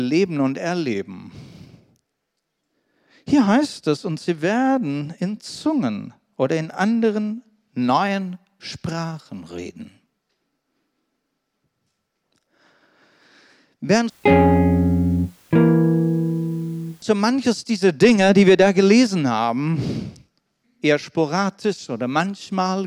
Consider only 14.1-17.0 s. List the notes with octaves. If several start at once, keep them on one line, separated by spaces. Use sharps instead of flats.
F2 C#4 G#4
E3 A#3